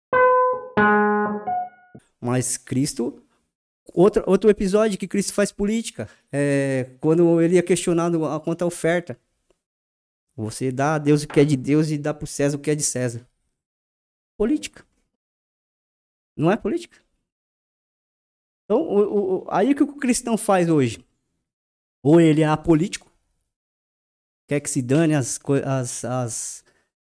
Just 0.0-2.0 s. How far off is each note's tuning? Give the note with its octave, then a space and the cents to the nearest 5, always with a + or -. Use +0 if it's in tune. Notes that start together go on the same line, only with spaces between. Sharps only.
B4 +40
G#3 +5
F#5 -35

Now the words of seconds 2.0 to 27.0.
Mas Cristo, outro, outro episódio que Cristo faz política, é quando ele é questionado quanto à oferta. Você dá a Deus o que é de Deus e dá para César o que é de César. Política. Não é política? Então, o- o- aí o que o cristão faz hoje? Ou ele é apolítico, quer que se dane as, as, as,